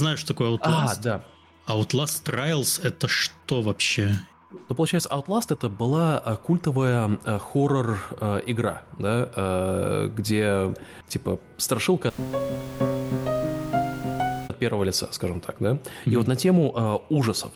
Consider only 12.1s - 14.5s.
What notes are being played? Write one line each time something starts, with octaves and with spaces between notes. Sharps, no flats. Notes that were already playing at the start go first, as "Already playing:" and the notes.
C3
C#5
C3
C3 C#5
C3
D#5
D#3
C3 F5
C3
F#5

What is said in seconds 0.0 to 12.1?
знаю, что такое Outlast. А, да. Outlast Trials это что вообще? Ну, получается, Outlast это была э, культовая э, хоррор-игра, э, да, где, типа, страшилка